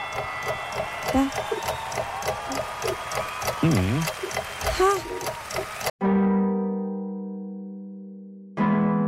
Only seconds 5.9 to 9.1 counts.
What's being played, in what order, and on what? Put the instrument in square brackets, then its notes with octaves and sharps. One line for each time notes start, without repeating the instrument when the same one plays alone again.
[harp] G3 B3 D#4 G4 A#4
E3 G#3 B3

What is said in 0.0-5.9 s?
Tää. Mm. Häh?